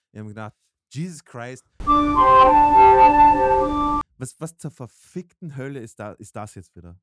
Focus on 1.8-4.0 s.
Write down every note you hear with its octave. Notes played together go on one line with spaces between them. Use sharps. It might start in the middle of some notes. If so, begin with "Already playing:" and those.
D4 D6
G4 C5 C6
G5
D4 A5
G4 C5
D4
G4 C5
D4 D6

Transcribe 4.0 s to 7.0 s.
was, was zur verfickten Hölle ist, da, ist das jetzt wieder?